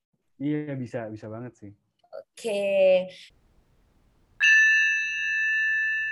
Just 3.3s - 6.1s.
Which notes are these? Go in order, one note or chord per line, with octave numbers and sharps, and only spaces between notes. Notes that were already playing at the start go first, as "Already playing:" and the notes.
G#6 A6 E7 F7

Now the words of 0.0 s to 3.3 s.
Iya, bisa, bisa banget sih. Oke,